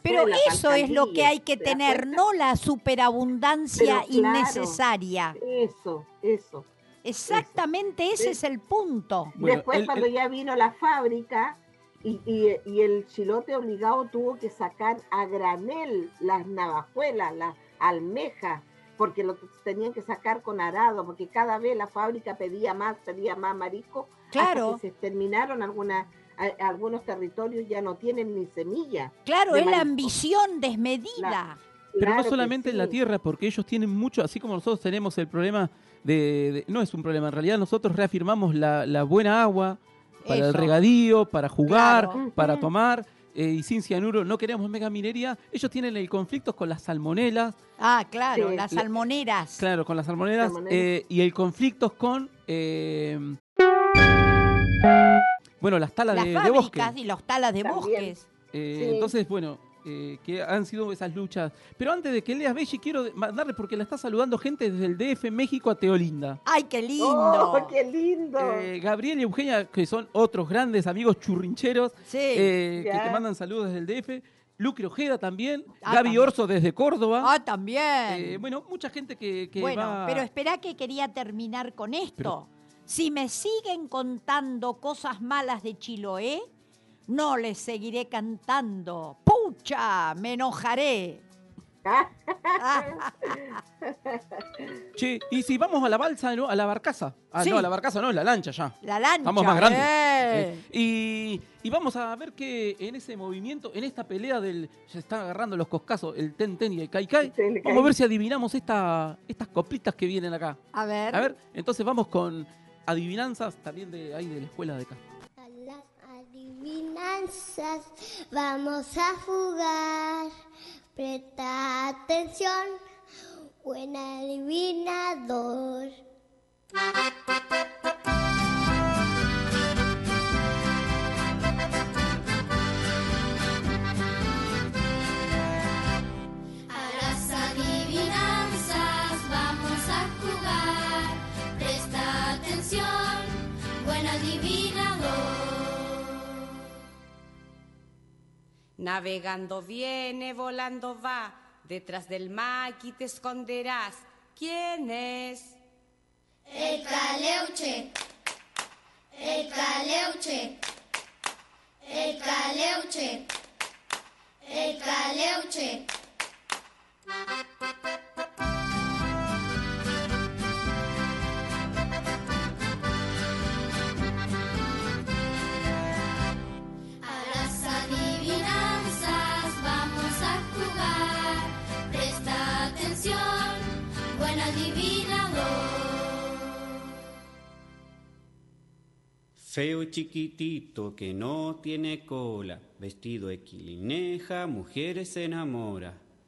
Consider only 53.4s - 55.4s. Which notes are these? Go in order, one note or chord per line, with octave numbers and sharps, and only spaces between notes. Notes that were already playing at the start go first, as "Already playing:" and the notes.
F#4 G4
G#1 F#2 G#6 D7
G#3 F5 F#5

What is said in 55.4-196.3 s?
bueno, las talas las de, de bosque. fábricas y los talas de También. bosques. Eh, Sí. Entonces, bueno, eh, que han sido esas luchas. Pero antes de que leas Belli, quiero mandarle, porque la está saludando gente desde el DF México a Teolinda. ¡Ay, qué lindo! ¡Oh, qué lindo! Eh, Gabriel y Eugenia, que son otros grandes amigos churrincheros, sí. eh, que te mandan saludos desde el DF. Lucre Ojeda también. Ah, Gaby también. Orso desde Córdoba. ah, también. Eh, bueno, mucha gente que, que bueno, va... pero espera que quería terminar con esto. Pero- Si me siguen contando cosas malas de Chiloé, no les seguiré cantando. ¡Pucha! Me enojaré. Che, y si vamos a la balsa, ¿no? A la barcaza. Ah, Sí. no, a la barcaza no, la lancha ya. La lancha. Estamos más grandes. ¡eh! Eh, y, y vamos a ver que en ese movimiento, en esta pelea del. Se están agarrando los coscazos, el ten ten y el kai kai. Sí, Vamos a ver si adivinamos esta, estas coplitas que vienen acá. A ver. A ver, entonces vamos con adivinanzas también de ahí de la escuela de acá. Adivinanzas vamos a jugar. Presta atención, buen adivinador. Navegando viene, volando va, detrás del maqui te esconderás. ¿Quién es? El caleuche, el caleuche, el caleuche, el caleuche. Feo chiquitito que no tiene cola, vestido equilineja, mujeres se enamora.